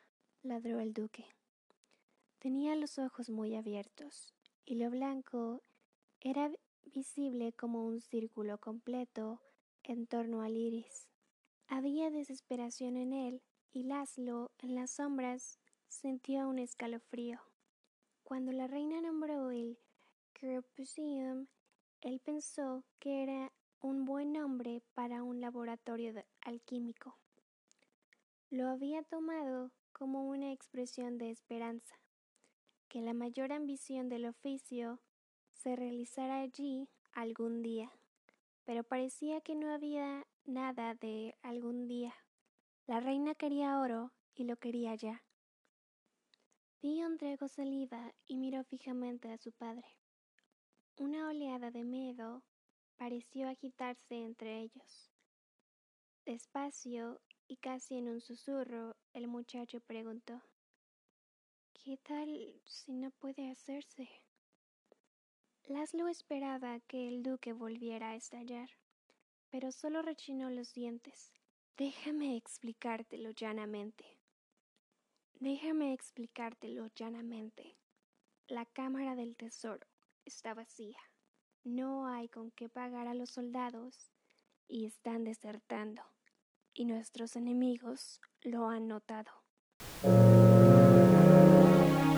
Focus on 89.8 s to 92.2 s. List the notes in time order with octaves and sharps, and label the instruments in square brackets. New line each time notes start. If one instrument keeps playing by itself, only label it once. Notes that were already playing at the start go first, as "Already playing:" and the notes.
[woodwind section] F2 C#3 F#3 [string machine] A#2
[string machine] C3
D#3
C#4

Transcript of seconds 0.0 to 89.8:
ladró el duque. Tenía los ojos muy abiertos, y lo blanco era visible como un círculo completo en torno al iris. Había desesperación en él, y Laszlo, en las sombras, sintió un escalofrío. Cuando la reina nombró el Crepuscium, él pensó que era un buen nombre para un laboratorio alquímico. Lo había tomado como una expresión de esperanza, que la mayor ambición del oficio se realizara allí algún día. Pero parecía que no había nada de algún día. La reina quería oro y lo quería ya. Dion entregó saliva y miró fijamente a su padre. Una oleada de miedo pareció agitarse entre ellos. Despacio y casi en un susurro, el muchacho preguntó ¿Qué tal si no puede hacerse? Laszlo esperaba que el duque volviera a estallar, pero solo rechinó los dientes. Déjame explicártelo llanamente. Déjame explicártelo llanamente. La cámara del tesoro está vacía no hay con qué pagar a los soldados y están desertando. Y nuestros enemigos lo han notado.